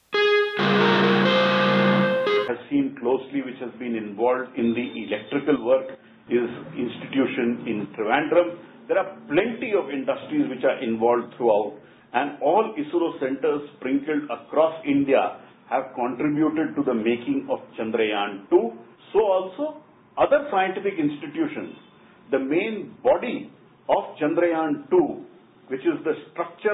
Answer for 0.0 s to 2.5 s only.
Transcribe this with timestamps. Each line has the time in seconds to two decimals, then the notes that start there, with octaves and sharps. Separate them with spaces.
0.14 G#4
0.59 C#3 G3 A#3 F4 G#4
0.80 A#4
0.93 G#4
1.03 A#4
1.25 C5
2.27 G#4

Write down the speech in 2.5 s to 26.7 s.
have seen closely which has been involved in the electrical work is institution in Trivandrum. There are plenty of industries which are involved throughout, and all ISRO centers sprinkled across India have contributed to the making of Chandrayaan-2. So also other scientific institutions. The main body of Chandrayaan-2 which is the structure